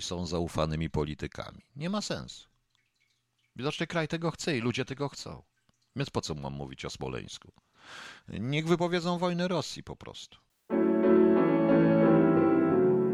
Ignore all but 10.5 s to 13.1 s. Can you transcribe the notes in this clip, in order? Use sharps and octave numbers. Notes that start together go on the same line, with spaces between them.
F#3 A3 C#4 E4
F#3 A3 C#4 E4
E3 A3 C#4
E3 A3 C#4
D#3 G3 C4 E4
D#3 G3 C4 E4
C#3 F#3 A3